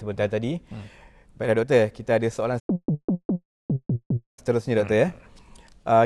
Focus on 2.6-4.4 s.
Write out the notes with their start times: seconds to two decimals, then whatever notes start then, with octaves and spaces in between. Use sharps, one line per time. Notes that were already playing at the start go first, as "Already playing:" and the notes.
2.69 F3
2.88 D3
3.08 F3
3.29 F3
3.70 C3
3.89 A#2
4.10 A#2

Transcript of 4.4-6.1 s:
seterusnya doktor ya. Uh,